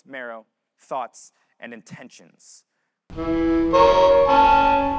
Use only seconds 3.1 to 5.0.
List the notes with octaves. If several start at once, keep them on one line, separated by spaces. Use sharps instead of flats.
E3
A#4 C#5
C#4 A5